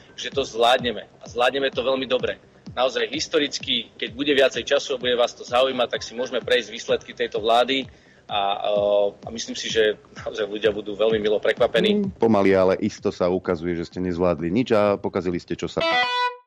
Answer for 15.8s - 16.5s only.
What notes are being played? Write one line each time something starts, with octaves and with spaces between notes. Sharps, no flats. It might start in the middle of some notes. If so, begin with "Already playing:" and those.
E4
B3
B4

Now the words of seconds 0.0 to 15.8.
že to zvládneme. A zvládneme to veľmi dobre. Naozaj historicky, keď bude viacej času a bude vás to zaujímať, tak si môžeme prejsť výsledky tejto vlády a, a myslím si, že naozaj ľudia budú veľmi milo prekvapení. Mm, pomaly, ale isto sa ukazuje, že ste nezvládli nič a pokazili ste, čo sa